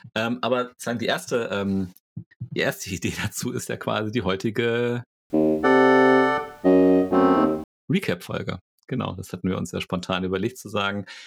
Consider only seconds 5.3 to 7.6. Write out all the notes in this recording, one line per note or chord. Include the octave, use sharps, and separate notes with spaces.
D#2
C3 A4 D5 F#5
F#2 D#5
F#2 A3 B3 C4
D#2